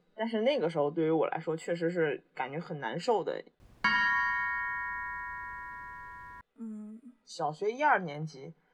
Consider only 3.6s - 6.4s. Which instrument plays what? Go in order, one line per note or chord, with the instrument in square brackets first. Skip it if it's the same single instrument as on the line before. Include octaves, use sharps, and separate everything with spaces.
[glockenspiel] B5 C#6 F6 G#6 A#6 C#7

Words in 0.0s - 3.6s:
但是那个时候对于我来说，确实是感觉很难受的。